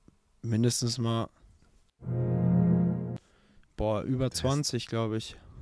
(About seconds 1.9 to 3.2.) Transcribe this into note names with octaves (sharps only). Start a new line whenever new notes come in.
F1 B2 F3 G#3 A#3